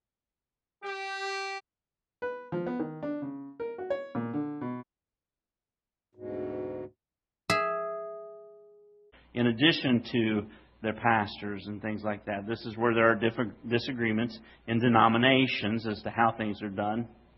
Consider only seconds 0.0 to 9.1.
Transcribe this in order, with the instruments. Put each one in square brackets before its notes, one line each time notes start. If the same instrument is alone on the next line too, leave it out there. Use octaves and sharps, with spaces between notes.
[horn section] G4
[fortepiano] B4
F3
B3
D#3
D4
C#3
A#4
F#4
C#5
A#2
D3
B2
[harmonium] D2 G#2 B2
[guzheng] G#4 E5